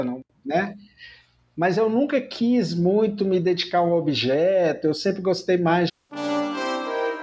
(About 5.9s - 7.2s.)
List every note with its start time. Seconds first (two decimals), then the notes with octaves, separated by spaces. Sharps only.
6.12 C#3 G3 A#3 C#4 D4
6.54 C4 D4 E4 G4 C5
6.84 D#4 E4 A#4 G5